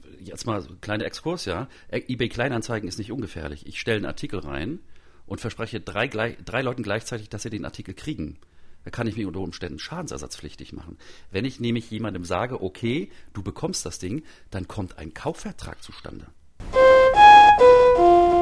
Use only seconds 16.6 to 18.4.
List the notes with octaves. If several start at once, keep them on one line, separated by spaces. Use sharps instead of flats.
C5
G#5
B4
F4